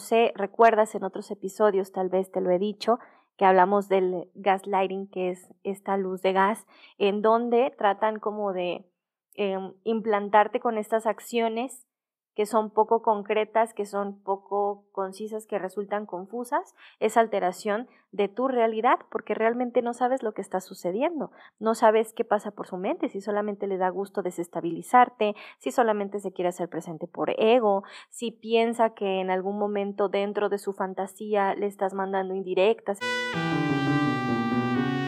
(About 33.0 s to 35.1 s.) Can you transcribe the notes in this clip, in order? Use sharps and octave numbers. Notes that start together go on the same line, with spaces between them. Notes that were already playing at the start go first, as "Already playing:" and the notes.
Already playing: A#2 B4
E3 G4
D3
C#3
D3
B2
A#2
B2
C#3 F#4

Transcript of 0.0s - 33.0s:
sé, recuerdas en otros episodios, tal vez te lo he dicho, que hablamos del gaslighting, que es esta luz de gas, en donde tratan como de em, implantarte con estas acciones que son poco concretas, que son poco concisas, que resultan confusas, esa alteración de tu realidad, porque realmente no sabes lo que está sucediendo, no sabes qué pasa por su mente, si solamente le da gusto desestabilizarte, si solamente se quiere hacer presente por ego, si piensa que en algún momento dentro de su fantasía le estás mandando indirectas